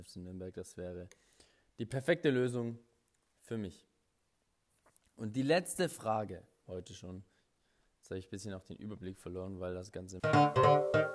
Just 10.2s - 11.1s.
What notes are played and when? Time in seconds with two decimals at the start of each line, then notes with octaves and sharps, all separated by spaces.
10.24 D#3
10.33 D3
10.56 C3
10.63 D3
10.94 D#3